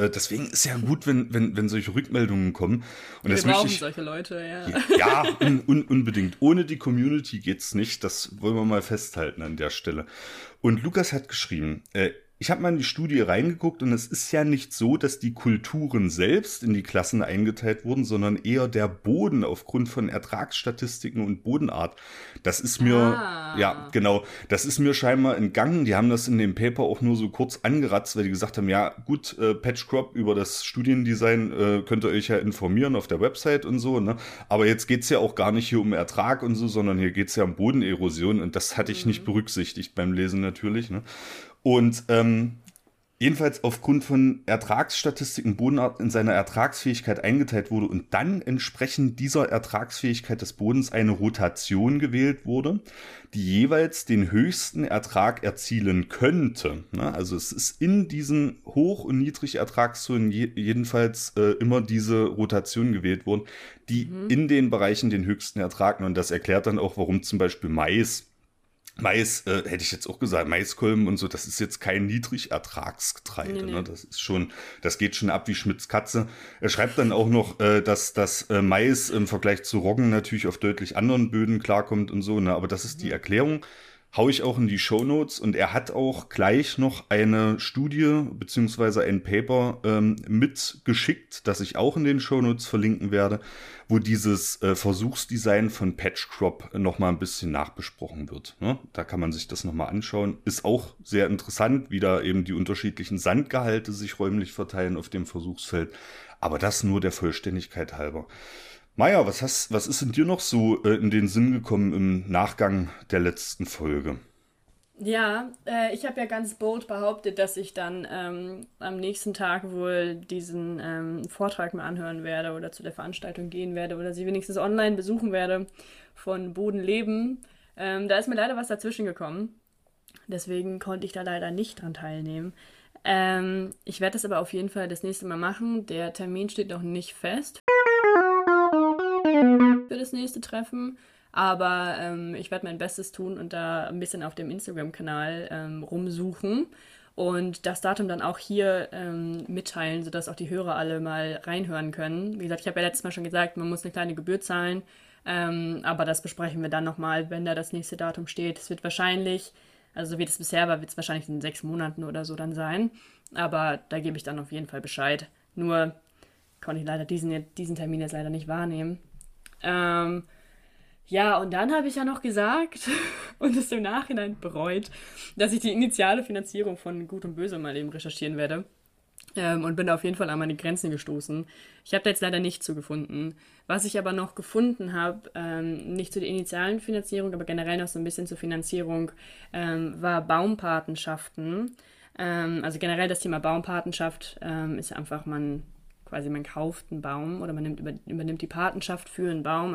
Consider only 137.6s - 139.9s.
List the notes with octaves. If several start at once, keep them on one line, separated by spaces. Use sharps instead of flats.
B4
A#4
G#4
F4
F#4
F4
D#4
F#4
D#4
D4
B3
B3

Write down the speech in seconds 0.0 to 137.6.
äh, deswegen ist ja gut, wenn, wenn, wenn solche Rückmeldungen kommen. Und Wir das brauchen ich, solche Leute, ja. Ja, un, un, unbedingt. Ohne die Community geht's nicht. Das wollen wir mal festhalten an der Stelle. Und Lukas hat geschrieben, äh, ich habe mal in die Studie reingeguckt und es ist ja nicht so, dass die Kulturen selbst in die Klassen eingeteilt wurden, sondern eher der Boden aufgrund von Ertragsstatistiken und Bodenart. Das ist mir, ah. ja, genau, das ist mir scheinbar entgangen. Die haben das in dem Paper auch nur so kurz angeratzt, weil die gesagt haben, ja, gut, äh, Patchcrop über das Studiendesign äh, könnt ihr euch ja informieren auf der Website und so, ne? Aber jetzt geht's ja auch gar nicht hier um Ertrag und so, sondern hier geht's ja um Bodenerosion und das hatte ich mhm. nicht berücksichtigt beim Lesen natürlich, ne? Und ähm, jedenfalls aufgrund von Ertragsstatistiken Bodenart in seiner Ertragsfähigkeit eingeteilt wurde und dann entsprechend dieser Ertragsfähigkeit des Bodens eine Rotation gewählt wurde, die jeweils den höchsten Ertrag erzielen könnte. Also es ist in diesen Hoch- und Niedrigertragszonen jedenfalls äh, immer diese Rotation gewählt worden, die mhm. in den Bereichen den höchsten Ertrag. Und das erklärt dann auch, warum zum Beispiel Mais Mais, äh, hätte ich jetzt auch gesagt, Maiskolben und so, das ist jetzt kein Niedrigertragsgetreide. Nee, nee. Ne? Das ist schon, das geht schon ab wie Schmitz Katze. Er schreibt dann auch noch, äh, dass das äh, Mais im Vergleich zu Roggen natürlich auf deutlich anderen Böden klarkommt und so, ne? Aber das ist die mhm. Erklärung hau ich auch in die Show Notes und er hat auch gleich noch eine Studie beziehungsweise ein Paper ähm, mitgeschickt, das ich auch in den Show Notes verlinken werde, wo dieses äh, Versuchsdesign von Patch Crop noch mal ein bisschen nachbesprochen wird. Ne? Da kann man sich das noch mal anschauen. Ist auch sehr interessant, wie da eben die unterschiedlichen Sandgehalte sich räumlich verteilen auf dem Versuchsfeld. Aber das nur der Vollständigkeit halber. Maja, was, hast, was ist in dir noch so äh, in den Sinn gekommen im Nachgang der letzten Folge? Ja, äh, ich habe ja ganz bold behauptet, dass ich dann ähm, am nächsten Tag wohl diesen ähm, Vortrag mal anhören werde oder zu der Veranstaltung gehen werde oder sie wenigstens online besuchen werde von Bodenleben. Ähm, da ist mir leider was dazwischen gekommen. Deswegen konnte ich da leider nicht dran teilnehmen. Ähm, ich werde das aber auf jeden Fall das nächste Mal machen. Der Termin steht noch nicht fest